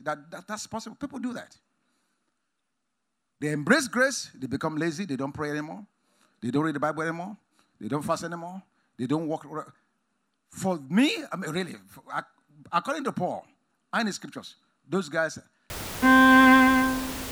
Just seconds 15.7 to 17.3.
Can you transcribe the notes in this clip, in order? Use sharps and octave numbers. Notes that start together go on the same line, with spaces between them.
C4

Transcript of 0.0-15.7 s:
That, that. That's possible. People do that. They embrace grace, they become lazy, they don't pray anymore, they don't read the Bible anymore, they don't fast anymore, they don't walk. For me, I mean, really, according to Paul and the scriptures, those guys,